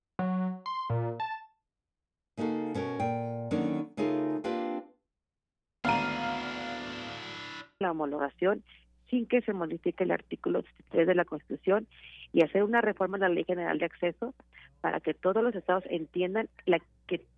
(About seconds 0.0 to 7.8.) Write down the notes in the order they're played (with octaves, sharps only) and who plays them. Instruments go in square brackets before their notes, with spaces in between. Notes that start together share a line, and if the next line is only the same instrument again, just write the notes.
[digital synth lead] F#3
C6
A#2
A5
[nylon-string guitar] C#3 A#3 D#4 F#4 A4
B2 C#4 F#4 A#4
A#2 G5
D3 D#3 F#3 A#3 C#4 D4
C#3 A3 D#4 F4 G#4 A#4
A#3 C4 D4 F4 G4 B4
[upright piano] G#1 D2 A#5 [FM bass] B3 [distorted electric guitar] D4 E4 [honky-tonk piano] F5 D#7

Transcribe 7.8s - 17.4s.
la homologación sin que se modifique el artículo 3 de la Constitución y hacer una reforma de la Ley General de Acceso para que todos los estados entiendan la, que,